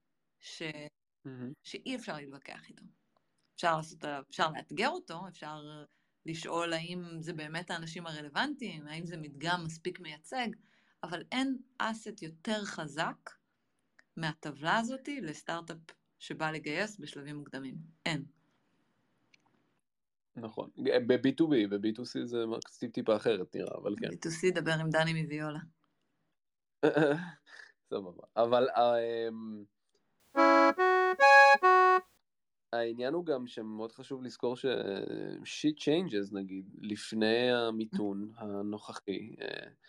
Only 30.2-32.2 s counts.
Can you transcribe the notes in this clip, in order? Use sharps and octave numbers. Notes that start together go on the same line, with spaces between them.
C#4 E4
F#4
C#5 G#5
F#4